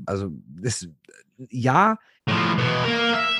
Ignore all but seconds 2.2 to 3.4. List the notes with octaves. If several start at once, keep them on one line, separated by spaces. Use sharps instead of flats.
A2 F3
B2 E3
A#3 A#4
E5